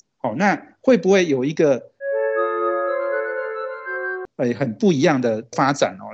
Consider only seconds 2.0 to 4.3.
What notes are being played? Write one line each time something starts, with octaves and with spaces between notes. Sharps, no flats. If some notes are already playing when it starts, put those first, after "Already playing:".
Already playing: C#5
A4
F4 D#6
C#5
C5 E6
F6
A4 F#6
F#6
C5 F6
E6
C5
F6
F#4 G6
G6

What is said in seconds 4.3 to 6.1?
呃很不一样的发展哦。